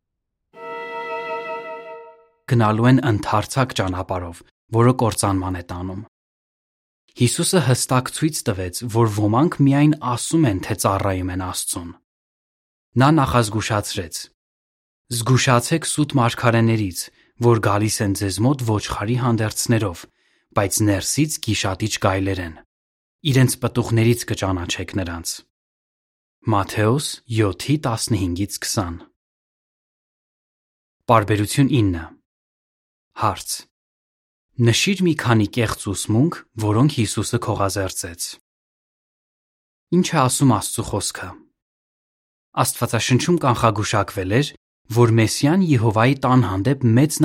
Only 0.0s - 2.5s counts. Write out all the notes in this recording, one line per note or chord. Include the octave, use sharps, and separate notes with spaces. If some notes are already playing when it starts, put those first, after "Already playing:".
A#4 E5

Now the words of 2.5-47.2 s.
գնալու են ընդարձակ ճանապարով, որը կործանման է տանում։ Հիսուսը հստակ ցույց տվեց, որ ոմանք միայն ասում են, թե ծառայում են Աստծուն։ Նա նախազգուշացրեց. Զգուշացեք սուտ մարգարեներից, որ գալիս են ձեզ մոտ ոչխարի հանդերձներով, բայց ներսից գիշատիչ գայլեր են։ Իրենց պտուղներից կճանաչեք նրանց։ Մատթեոս 7:15-ից 20 Պարբերություն 9 Հարց. Նշիր մի քանի կեղծ ուսմունք, որոնք Հիսուսը քողազերծեց։ Ինչ է ասում Աստծո խոսքը։ Աստվածաշնչում կանխագուշակվել էր, որ Մեսիան Եհովայի տան հանդեպ մեծ